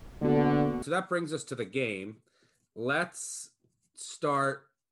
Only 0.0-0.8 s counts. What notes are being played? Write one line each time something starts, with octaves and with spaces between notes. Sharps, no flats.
D3 A#3 B3 F#4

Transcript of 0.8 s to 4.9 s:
so that brings us to the game. Let's start